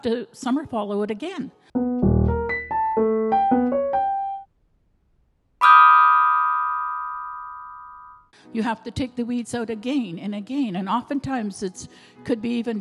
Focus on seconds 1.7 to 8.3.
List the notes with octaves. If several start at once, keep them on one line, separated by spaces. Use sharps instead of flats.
B3
D#1
A#4
B6
A5
A3
G5
B3
C#5
G5
B5 D6 D#6 F6 G6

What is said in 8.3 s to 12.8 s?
You have to take the weeds out again and again, and oftentimes it's could be even